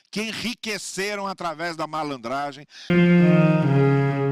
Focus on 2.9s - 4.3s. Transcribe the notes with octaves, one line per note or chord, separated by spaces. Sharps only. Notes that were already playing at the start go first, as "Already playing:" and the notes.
Already playing: F3
D#3
C#3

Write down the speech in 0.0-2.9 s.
que enriqueceram através da malandragem,